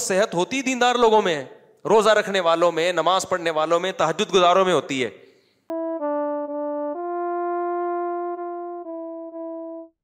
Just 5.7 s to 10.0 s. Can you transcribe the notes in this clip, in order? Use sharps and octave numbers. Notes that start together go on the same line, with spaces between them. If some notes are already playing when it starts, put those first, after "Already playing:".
Already playing: E4
D4
D4
F4
F4
E4
E4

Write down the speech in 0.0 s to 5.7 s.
صحت ہوتی دیندار لوگوں میں روزہ رکھنے والوں میں نماز پڑھنے والوں میں تحجد گزاروں میں ہوتی ہے